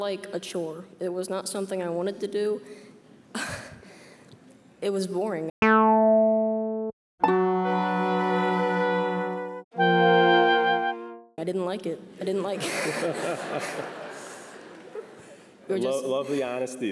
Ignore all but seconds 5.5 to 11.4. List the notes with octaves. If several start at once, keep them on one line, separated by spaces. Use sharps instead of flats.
A3
F#3 F#4 A5
D4 B4
F3 A#3 F4 A#4 G5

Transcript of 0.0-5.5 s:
like a chore. It was not something I wanted to do. it was boring.